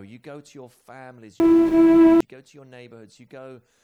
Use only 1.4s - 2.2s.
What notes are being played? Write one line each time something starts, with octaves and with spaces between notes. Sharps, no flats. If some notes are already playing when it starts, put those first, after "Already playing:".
Already playing: E4
E4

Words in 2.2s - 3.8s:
You go to your neighborhoods. You go